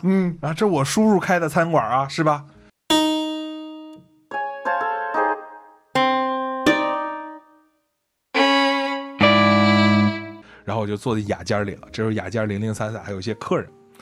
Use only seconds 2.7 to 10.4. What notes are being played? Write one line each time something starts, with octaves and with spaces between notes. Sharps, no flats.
D#4
C#5 G#5
C5 C#5 F5 A5
A4
D#4 G4 G#4 C5
C4
D#4 D5
C#4 B5
G#2 E4 D5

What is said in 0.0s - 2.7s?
嗯啊，这我叔叔开的餐馆啊，是吧？